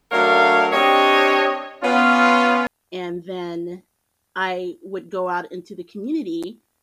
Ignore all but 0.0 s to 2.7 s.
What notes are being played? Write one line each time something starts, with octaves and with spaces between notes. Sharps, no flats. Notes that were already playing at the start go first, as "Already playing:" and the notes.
F#3 A3 D4 A#4 C#5 F5
C4 D4 G4 C#5 D#5
B3 C#4 F4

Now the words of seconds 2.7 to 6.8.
and then I would go out into the community